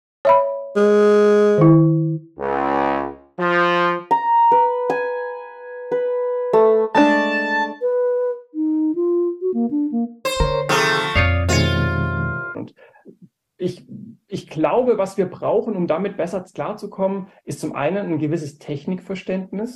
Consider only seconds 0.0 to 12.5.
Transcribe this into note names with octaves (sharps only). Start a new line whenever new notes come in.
C#5 E5 B5
G#3
D#3 E4
C#2
F3
A#5
B4
G#5
B4
A3
G#3 A3 D4 A5
B4
D#4
F4
F#4
A#3
D4
A#3
C5
D3 A#4 C#5
C3 D#3 F3 A3 G#4
F2 A#2 F4 C#5 D5 F5 D#6
C2 B2 D#3 G#3 F4 C#5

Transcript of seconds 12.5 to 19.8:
Und ich, ich glaube, was wir brauchen, um damit besser klarzukommen, ist zum einen ein gewisses Technikverständnis.